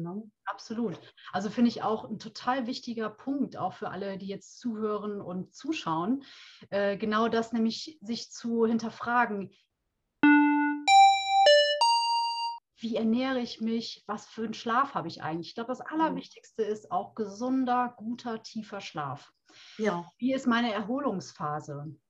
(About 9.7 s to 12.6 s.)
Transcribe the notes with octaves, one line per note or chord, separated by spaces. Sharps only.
D4
G5
D5
A#5